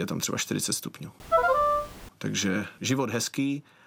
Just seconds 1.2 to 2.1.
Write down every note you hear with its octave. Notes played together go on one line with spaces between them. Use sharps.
E5
B4
F5
C5
D5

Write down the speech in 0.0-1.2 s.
tam třeba 40 stupňů.